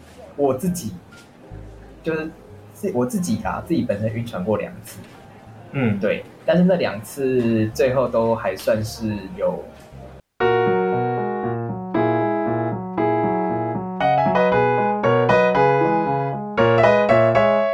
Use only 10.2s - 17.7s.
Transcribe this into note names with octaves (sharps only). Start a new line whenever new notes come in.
A#2 F#4 A#4
F#3
B2
G#3
A#2
F#3
A#2 E4 G#4
G#3
A#2
F#3
A#2 E4 G#4
F#3
A#2
F#3
C#3 D#5 F#5
E5 G#5
F#3
B4 D#5
B2 G#4 B4
G#3
B2 A#4 C#5
F#3 B4 D#5
C#3 G#4 B4
E3 G#3
C#3
G#3
A#2 A#4 C#5
E5
G#3 B4 D#5
A#2 C#5 E5
G#3 C#5 E5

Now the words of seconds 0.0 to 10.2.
我自己就是自我自己啊，自己本身晕船过两次。嗯，对，但是那两次最后都还算是有，